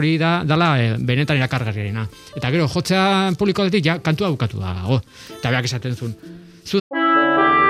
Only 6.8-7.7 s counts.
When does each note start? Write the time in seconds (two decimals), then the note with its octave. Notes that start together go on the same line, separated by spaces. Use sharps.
6.92 C#4 E4
7.15 D3
7.36 E2 G4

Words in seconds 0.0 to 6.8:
hori da, dala e, benetan irakargarriena. Eta gero, jotzea publikoatik, ja, kantua bukatu dago. Eta beak esaten zuen, zu